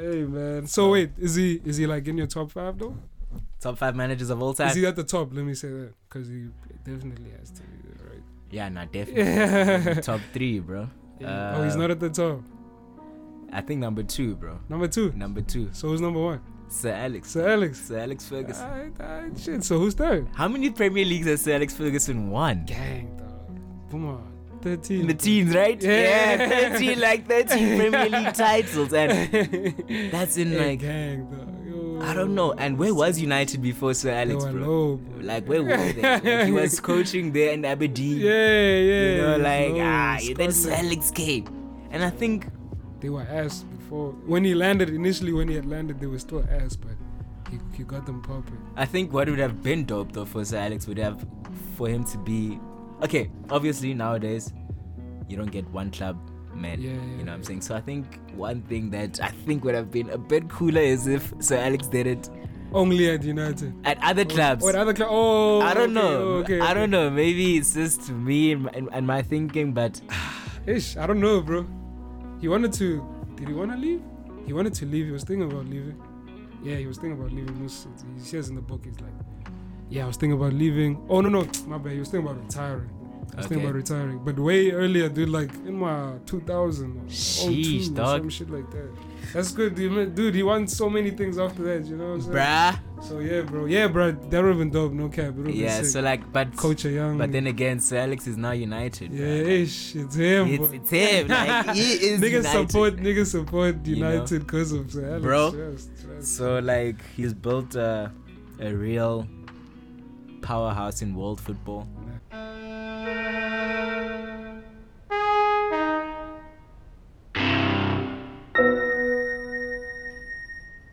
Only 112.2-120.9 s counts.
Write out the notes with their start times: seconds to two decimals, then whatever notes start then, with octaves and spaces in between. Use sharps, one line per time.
112.31 A3
113.06 A#4
115.11 G#4
115.71 D#4
117.36 G2 C3
118.55 B3 E6 A#6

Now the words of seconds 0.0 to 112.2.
Hey, man. So wait, is he is he like in your top five though? Top five managers of all time. Is he at the top? Let me say that because he definitely has to be there, right? Yeah, not definitely. Top three, bro. oh, he's Uh, not at the top. I think number two, bro. Number two. Number two, So who's number one? Sir Alex. Sir Alex. Sir Alex Ferguson. Shit. So who's third? How many Premier Leagues has Sir Alex Ferguson won? Gang, dog. Come on. 13. In the teens, right? Yeah. 13, like 13 Premier League titles. And that's in Hey, like. Yo. I don't know. And where was United before Sir Alex, bro? bro. Like, where were they? Like, he was coaching there in Aberdeen. Yeah, yeah. You know, like, no, ah, then Sir Alex came. And I think They were ass before. When he landed, initially when he had landed, they were still ass, but he, he got them popping. I think what would have been dope though for Sir Alex would have for him to be okay. Obviously nowadays you don't get one club man. Yeah, yeah, you know what I'm saying. So I think one thing that I think would have been a bit cooler is if Sir Alex did it Only at United. at other oh, clubs. What other club? Oh, I don't okay, know. Oh, okay, I okay. don't know. Maybe it's just me and, and, and my thinking, but Ish, I don't know, bro. He wanted to. Did he want to leave? He wanted to leave. He was thinking about leaving. Yeah, he was thinking about leaving. Most- He says in the book, he's like, "Yeah, I was thinking about leaving." Oh no, no, my bad. You was thinking about retiring. I was thinking about retiring, but way earlier, dude. Like in my 2000 or Sheesh, 02 or some shit like that. That's good, dude. Dude, he won so many things after that. You know what I'm bruh. So yeah, bro. Yeah, bro. That would have been dope. No cap. Yeah. So like, but Coach a young. but then again, Sir Alex is now United. yeah, ish, it's him. It's, it's him. Like he is niggas United. support niggas support You know? United because of Sir Alex. Bro. Trust. So like he's built a, a real powerhouse in world football.